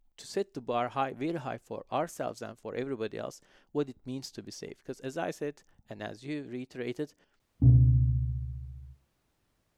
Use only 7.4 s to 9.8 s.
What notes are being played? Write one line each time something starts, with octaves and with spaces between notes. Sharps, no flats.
C#2 B2 C#4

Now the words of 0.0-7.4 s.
to set the bar high, very high for ourselves and for everybody else, what it means to be safe. Because as I said, and as you reiterated,